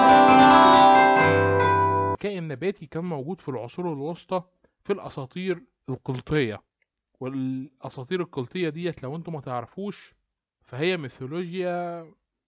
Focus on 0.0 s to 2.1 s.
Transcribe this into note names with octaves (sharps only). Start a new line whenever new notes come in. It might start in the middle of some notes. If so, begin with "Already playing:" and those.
Already playing: G3 B3 C4 E4 G4
D4
C4
D4
E4
F#4
G4
C5
G2 E3 B3 C5
B4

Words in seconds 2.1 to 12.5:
كائن نباتي كان موجود في العصور الوسطى في الأساطير القلطية والأساطير القلطية ديت لو أنتم ما تعرفوش فهي ميثولوجيا